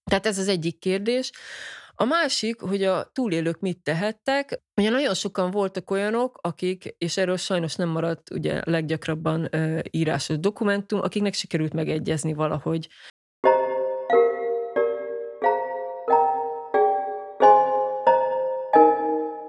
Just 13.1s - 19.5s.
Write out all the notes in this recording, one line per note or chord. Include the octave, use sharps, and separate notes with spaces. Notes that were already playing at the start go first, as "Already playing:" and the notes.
G4 C5 D#5 A#5
G4 A#4 F5
G4 A#4 D5
G#4 C5 F5 A#5
A#4 D#5 G5 A#5
G#4 D5 G5
G#4 C5 D#5 G#5 C6
C5 D#5 A#5
D#4 A#4 D#5 G#5